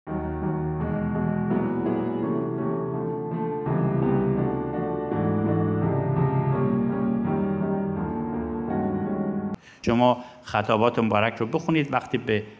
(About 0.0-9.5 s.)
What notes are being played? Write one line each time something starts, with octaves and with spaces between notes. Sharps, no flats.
D#2 D#3 F#3
D#2 D#3 F#3
E2 B2 G#3
E2 B2 G#3
A#2 F#3 B3 E4 G#4
A#2 F#3 B3 E4 G#4
C3 E3 A3 C#4
C3 E3 A3 C#4
D3 F3 A3
D3 F3 A3
C#2 C3 E3 G3 B3
C#2 C3 E3 G3 B3
F3 A3 D4 F#4
F3 A3 D4 F#4
G#2 E3 A3 D4 F#4
G#2 E3 A3 D4 F#4
C#2 C3 F3
C#2 C3 F3
A#2 G3 A#3 C#4
A#2 G3 A#3 C#4
F#2 D#3 G3
F#2 D#3 G3
D2 D3 F3 A#3
D2 D3 F3 A#3
G2 D#3 G#3 C#4 F#4
G2 D#3 G#3 C#4 F#4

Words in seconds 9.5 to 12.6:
شما خطابات مبارک رو بخونید وقتی به